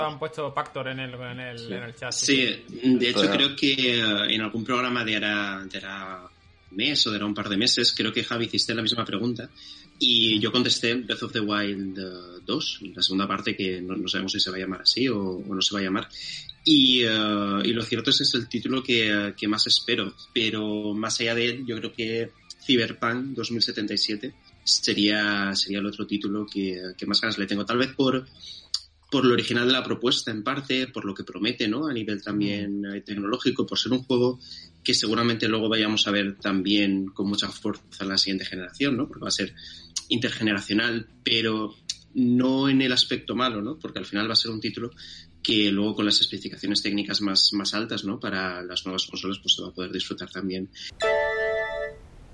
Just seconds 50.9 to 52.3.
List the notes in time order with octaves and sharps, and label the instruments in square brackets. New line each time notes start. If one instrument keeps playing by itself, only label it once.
[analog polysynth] A4 D5 E5 A6 B6